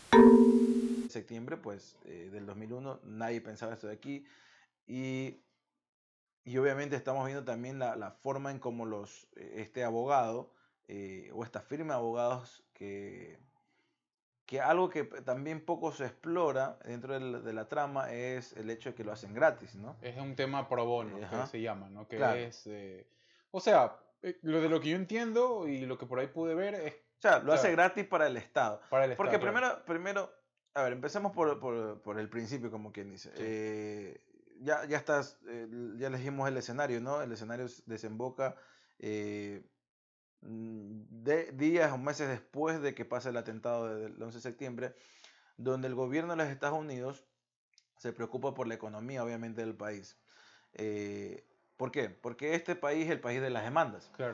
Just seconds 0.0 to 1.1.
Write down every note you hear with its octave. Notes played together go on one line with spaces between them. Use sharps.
A#3 B3 G4 A4 A#4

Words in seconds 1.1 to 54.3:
septiembre, pues eh, del 2001, nadie pensaba eso de aquí. Y, y obviamente estamos viendo también la, forma en cómo los, eh, este abogado eh, o esta firma de abogados que, que algo que también poco se explora dentro de la, trama es el hecho de que lo hacen gratis, ¿no? Es un tema pro bono, que se llama, ¿no? Que es, eh, o sea, eh, lo de lo que yo entiendo y lo que por ahí pude ver es... O sea, lo hace gratis para el Estado. Para el Porque primero, primero, a ver, empecemos por, por, por el principio, como quien dice. ya, ya estás, ya elegimos el escenario, ¿no? El escenario desemboca de, días o meses después de que pase el atentado del 11 de septiembre, donde el gobierno de los Estados Unidos se preocupa por la economía, obviamente, del país. Eh, ¿Por qué? Porque este país es el país de las demandas.